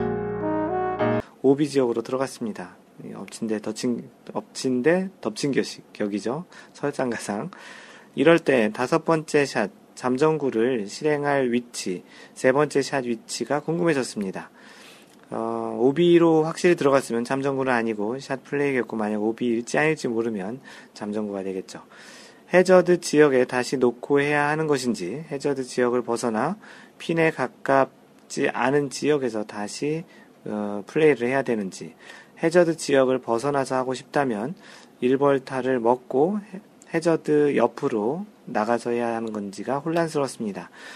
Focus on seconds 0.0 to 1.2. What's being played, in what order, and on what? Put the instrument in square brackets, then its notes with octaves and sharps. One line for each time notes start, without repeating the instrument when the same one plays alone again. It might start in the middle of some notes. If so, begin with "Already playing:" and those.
Already playing: [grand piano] A#1 A#2 G#3 F#4
[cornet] D#4
F#4
[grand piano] A#2 G#3 D#4